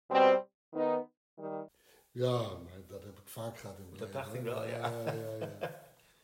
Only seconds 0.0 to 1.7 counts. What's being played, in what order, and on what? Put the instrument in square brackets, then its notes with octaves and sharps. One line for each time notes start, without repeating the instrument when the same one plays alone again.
[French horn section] B2 G3 C4
D#3 B3 D#4
D#3 G3